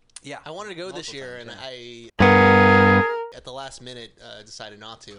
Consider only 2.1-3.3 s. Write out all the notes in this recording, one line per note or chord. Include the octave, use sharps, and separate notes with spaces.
G2 B3 G#4 A#4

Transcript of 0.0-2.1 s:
Yeah, I wanted to go this multiple year, times, and yeah.